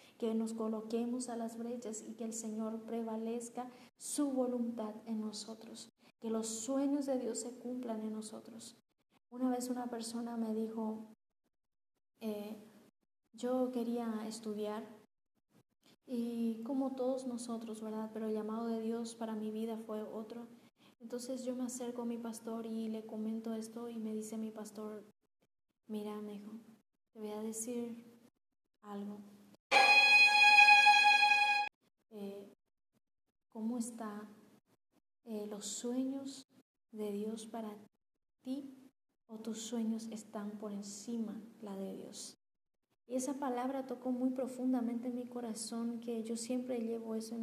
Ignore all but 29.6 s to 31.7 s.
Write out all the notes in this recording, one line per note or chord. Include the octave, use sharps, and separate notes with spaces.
G#5 D#7